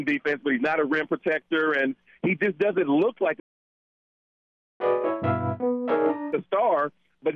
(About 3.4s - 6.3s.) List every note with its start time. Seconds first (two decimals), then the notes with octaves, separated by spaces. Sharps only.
4.80 F#4 G#4 B4 D5 D#5
5.04 E4 C#5
5.22 G2 B2 E4 E5 F5 B5
5.60 B3
5.88 D#4 G#4 A#4 C#5 D5 E5
6.06 D4 A#5